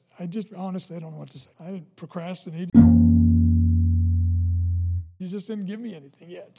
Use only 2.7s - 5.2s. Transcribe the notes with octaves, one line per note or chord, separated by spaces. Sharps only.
F2 E3 A#3 C#4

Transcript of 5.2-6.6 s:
You just didn't give me anything yet.